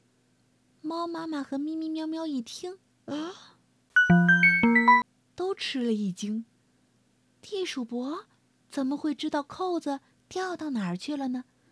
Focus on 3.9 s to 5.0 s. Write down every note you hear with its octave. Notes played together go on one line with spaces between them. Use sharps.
F#6
F3
G6
C#7
A#3
B6
B5